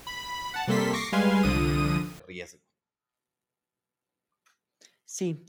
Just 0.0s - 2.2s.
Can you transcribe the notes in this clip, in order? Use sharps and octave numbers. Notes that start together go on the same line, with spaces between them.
B5
F#5 A5
C3 G3 A#3 A4 C6 B6
C#6 D6 A#6 C7
G3 G#3 B4 F5 G#5 C6
C2 D3 F3 D#6 D#7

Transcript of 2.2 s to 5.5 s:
riesgo. Sí,